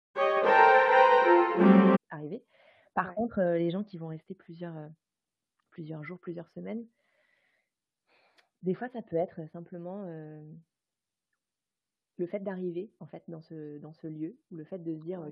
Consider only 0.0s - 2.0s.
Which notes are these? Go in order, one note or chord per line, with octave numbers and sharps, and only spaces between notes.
G4 C#5 D#5
A4 A#4 C5 G5 A5 A#5
B4 C5 G5 A#5
F4 A4
F#3 G3 A3 C4 G4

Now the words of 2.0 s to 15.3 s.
arriver. Par contre, les gens qui vont rester plusieurs, plusieurs jours, plusieurs semaines, des fois, ça peut être simplement le fait d'arriver en fait dans ce, dans ce lieu, ou le fait de se dire